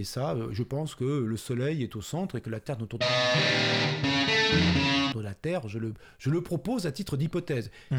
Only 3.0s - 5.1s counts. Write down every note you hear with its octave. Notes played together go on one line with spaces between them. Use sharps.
B4 D#5
D#3 G3
C#3
A3
F2 D#3
C#3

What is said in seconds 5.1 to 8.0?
de la Terre, je le, je le propose à titre d'hypothèse. Mmh.